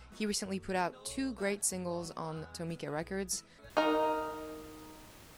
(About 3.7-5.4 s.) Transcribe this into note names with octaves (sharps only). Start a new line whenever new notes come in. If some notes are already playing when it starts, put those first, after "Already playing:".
D#4 A#4